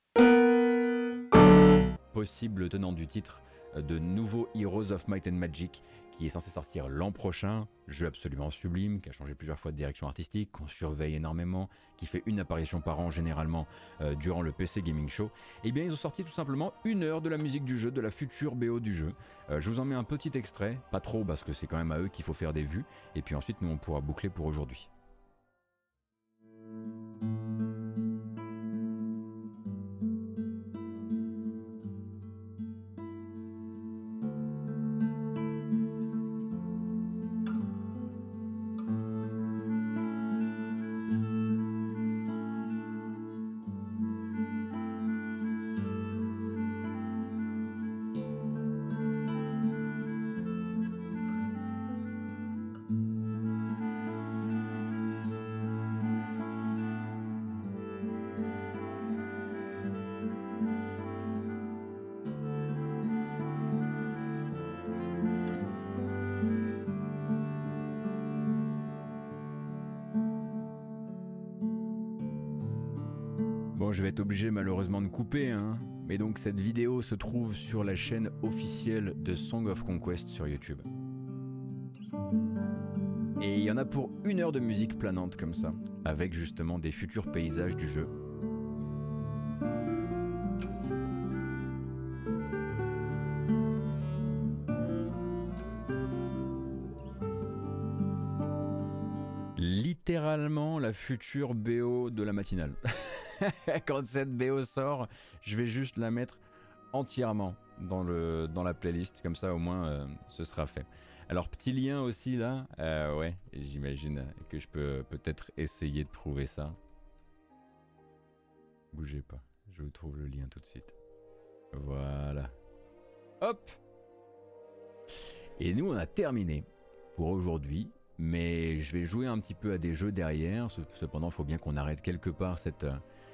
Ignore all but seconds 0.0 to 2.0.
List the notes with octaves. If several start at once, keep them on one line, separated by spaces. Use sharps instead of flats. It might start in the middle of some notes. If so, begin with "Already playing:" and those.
B3 A#4
B1 D3 A4 D6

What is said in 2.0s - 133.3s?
possible tenant du titre euh, de nouveau Heroes of Might and Magic, est censé sortir l'an prochain. Jeu absolument sublime, qui a changé plusieurs fois de direction artistique, qu'on surveille énormément, qui fait une apparition par an généralement euh, durant le PC Gaming Show. Et bien ils ont sorti tout simplement une heure de la musique du jeu, de la future BO du jeu. Euh, je vous en mets un petit extrait, pas trop parce que c'est quand même à eux qu'il faut faire des vues, et puis ensuite nous on pourra boucler pour aujourd'hui. Je vais être obligé malheureusement de couper, hein. Mais donc cette vidéo se trouve sur la chaîne officielle de Song of Conquest sur YouTube. Et il y en a pour une heure de musique planante comme ça, avec justement des futurs paysages du jeu. Littéralement la future BO de la matinale. Quand cette BO sort, je vais juste la mettre entièrement dans, la playlist, comme ça au moins euh, ce sera fait. Alors petit lien aussi là, euh, ouais, j'imagine que je peux peut-être essayer de trouver ça. Bougez pas, je vous trouve le lien tout de suite. Voilà. Hop Et nous on a terminé pour aujourd'hui. Mais je vais jouer un petit peu à des jeux derrière. Cependant, il faut bien qu'on arrête quelque part cette,